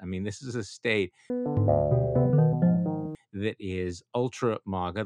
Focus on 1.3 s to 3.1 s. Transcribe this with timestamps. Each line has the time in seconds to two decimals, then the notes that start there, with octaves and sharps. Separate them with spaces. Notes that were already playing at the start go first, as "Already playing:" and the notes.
Already playing: B3
1.46 D3
1.57 G#2
1.68 D2
1.91 B2 G4
2.15 C3 B3
2.33 D3
2.38 B2 D#3
2.62 G#2 F3
2.86 D#3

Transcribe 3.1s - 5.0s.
that is ultra MAGA.